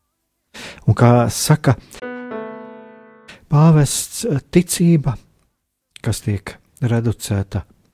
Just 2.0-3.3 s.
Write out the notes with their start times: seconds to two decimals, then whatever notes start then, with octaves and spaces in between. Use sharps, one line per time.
2.02 B3
2.31 A3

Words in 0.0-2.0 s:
Un kā saka